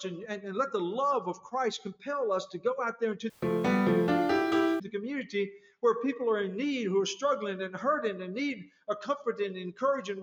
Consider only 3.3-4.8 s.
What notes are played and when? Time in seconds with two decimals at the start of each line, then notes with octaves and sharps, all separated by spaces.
3.42 F3 A3
3.64 G3 B3
3.86 F3 A3
4.08 D4 F4
4.29 E4 G4
4.52 E4 G4